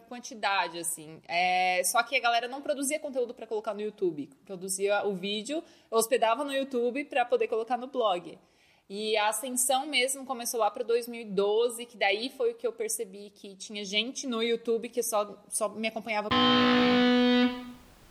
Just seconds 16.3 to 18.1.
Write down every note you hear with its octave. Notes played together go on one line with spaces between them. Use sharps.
B3 C6